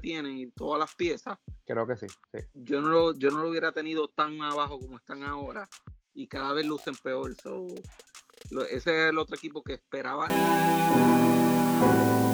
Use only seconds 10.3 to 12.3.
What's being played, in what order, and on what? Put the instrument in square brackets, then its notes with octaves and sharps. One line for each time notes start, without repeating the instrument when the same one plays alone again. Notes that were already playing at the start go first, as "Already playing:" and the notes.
Already playing: [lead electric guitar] E3 [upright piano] G3 C4 E4 B4
[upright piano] B2 G3 D4
A2 G3 C4 F#4 B4